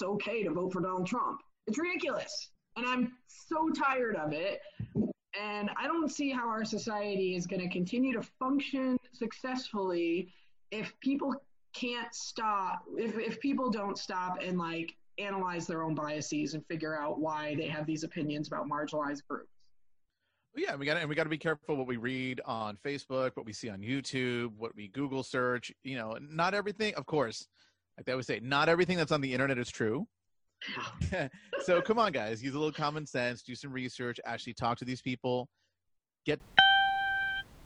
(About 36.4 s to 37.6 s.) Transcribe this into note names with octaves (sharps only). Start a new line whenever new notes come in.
G5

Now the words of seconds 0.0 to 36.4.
okay to vote for Donald Trump. It's ridiculous, and I'm so tired of it. And I don't see how our society is going to continue to function successfully if people can't stop if if people don't stop and like analyze their own biases and figure out why they have these opinions about marginalized groups. Yeah, we got and we got to be careful what we read on Facebook, what we see on YouTube, what we Google search. You know, not everything, of course. Like they always say, not everything that's on the internet is true. so come on, guys, use a little common sense, do some research, actually talk to these people, get